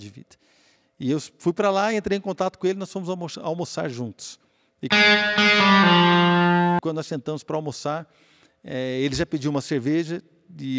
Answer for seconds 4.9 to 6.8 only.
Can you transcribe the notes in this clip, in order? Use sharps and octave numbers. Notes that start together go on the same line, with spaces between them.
G#3
G#3
G3
F3